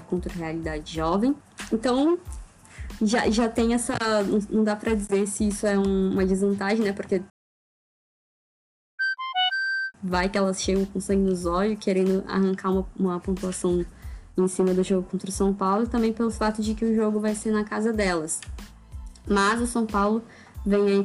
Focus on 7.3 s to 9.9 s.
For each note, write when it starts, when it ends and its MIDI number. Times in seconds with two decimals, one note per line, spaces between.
8.99 9.13 91
9.18 9.32 84
9.34 9.49 78
9.51 9.86 91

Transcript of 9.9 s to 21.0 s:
vai que elas chegam com sangue nos olhos, querendo arrancar uma, uma pontuação em cima do jogo contra o São Paulo, e também pelo fato de que o jogo vai ser na casa delas. Mas o São Paulo vem aí